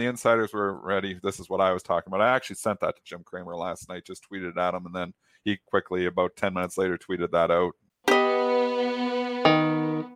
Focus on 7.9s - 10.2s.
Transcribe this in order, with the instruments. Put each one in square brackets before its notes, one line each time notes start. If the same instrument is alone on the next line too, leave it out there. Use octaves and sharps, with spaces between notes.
[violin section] B3 [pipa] G4 D#5
[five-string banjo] D#3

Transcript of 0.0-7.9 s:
The insiders were ready. This is what I was talking about. I actually sent that to Jim Cramer last night, just tweeted at him, and then he quickly, about 10 minutes later, tweeted that out.